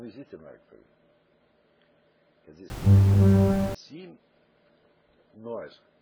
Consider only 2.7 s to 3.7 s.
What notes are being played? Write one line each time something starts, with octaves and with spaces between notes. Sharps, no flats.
G2
G3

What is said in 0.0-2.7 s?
existe no Arco Quer dizer,